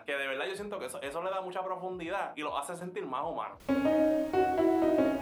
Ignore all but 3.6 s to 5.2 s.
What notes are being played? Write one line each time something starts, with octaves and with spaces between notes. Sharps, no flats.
C#4
D#4
F#4
E4
D#4
C#4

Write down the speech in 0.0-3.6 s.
Que de verdad yo siento que eso, eso le da mucha profundidad y lo hace sentir más humano.